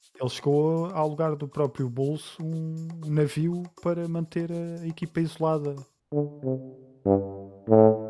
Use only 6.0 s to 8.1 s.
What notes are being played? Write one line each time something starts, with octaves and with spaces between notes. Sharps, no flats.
D3
C3
G2
A2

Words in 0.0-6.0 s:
ele chegou a alugar do próprio bolso um navio para manter a equipa isolada.